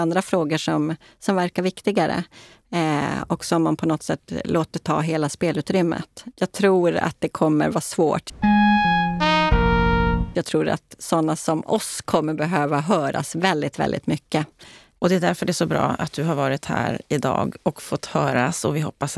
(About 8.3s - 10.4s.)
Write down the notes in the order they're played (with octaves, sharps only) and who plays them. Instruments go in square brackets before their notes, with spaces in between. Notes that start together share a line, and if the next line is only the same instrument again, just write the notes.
[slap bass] G#3 [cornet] G#5
[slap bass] F3
[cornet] D#4
[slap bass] F1 A#1 [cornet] A#4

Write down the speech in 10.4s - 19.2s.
Jag tror att sådana som oss kommer behöva höras väldigt, väldigt mycket. Och det är därför det är så bra att du har varit här idag och fått höras och vi hoppas